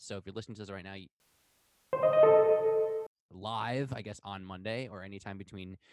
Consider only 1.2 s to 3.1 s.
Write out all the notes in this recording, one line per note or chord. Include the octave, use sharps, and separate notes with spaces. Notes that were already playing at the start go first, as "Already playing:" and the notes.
C5
D#5
D#5
A4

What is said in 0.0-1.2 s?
So if you're listening to this right now,